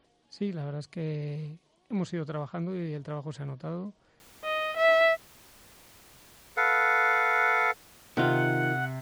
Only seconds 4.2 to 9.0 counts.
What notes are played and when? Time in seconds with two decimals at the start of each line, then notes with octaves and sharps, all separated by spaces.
4.44 D#5
4.77 E5
6.57 A4 B4 F5 F#5
8.17 C3 D#3 F4 F#5